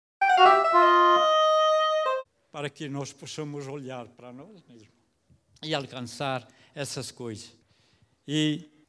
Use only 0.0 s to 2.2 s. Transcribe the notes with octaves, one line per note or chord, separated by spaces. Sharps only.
G5
F#5
F#4 F5
G4 E5
E5
F4
D#5
C5